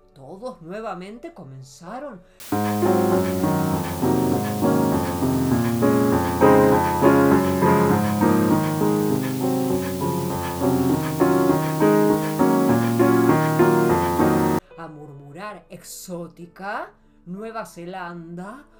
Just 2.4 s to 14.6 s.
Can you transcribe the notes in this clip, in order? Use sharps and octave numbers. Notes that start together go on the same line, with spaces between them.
G#2
F#3 C4 F4
F#2
D#3 F#3
F2
C3 F#3 A#3 D#4
G#2
D#3 F#3 A#3 C#4
F2
C3 D#3
A#2
G#3 C#4
F2
C#3 G#3 C4 D#4
F2
C#3 G#3 C#4 F4
F#2
C#3 F3 G#3
G#2
F3 A#3 D#4
D#3
G#3 D#4
C3
F#3 C4
F#2
C#3 F3
F2
C3 F#3 C#4
D#3
F#3 C#4 F4
D#3
G#3 D#4
D#3
F#3 A#3 C#4
A#2
F#3 C#4 F4
D#3
F#3 A#3 F4
F2
D#3 F#3 A#3 D#4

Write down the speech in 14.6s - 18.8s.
a murmurar exótica, Nueva Zelanda.